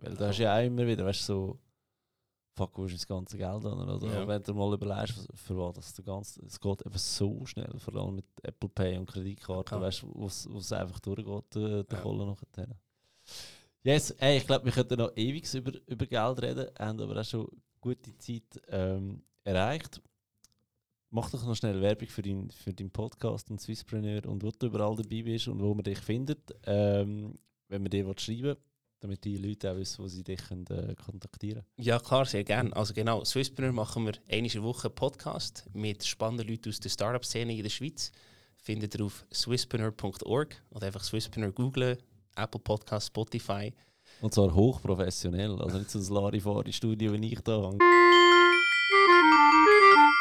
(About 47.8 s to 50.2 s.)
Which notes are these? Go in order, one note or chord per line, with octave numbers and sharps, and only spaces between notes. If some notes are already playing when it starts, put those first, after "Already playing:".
Already playing: F4
B6
G7
F6
D7
B6
G4 C7
F4 F6
D#4
D6
D4
D#4 D6
G#4
C7
G4
D4 F6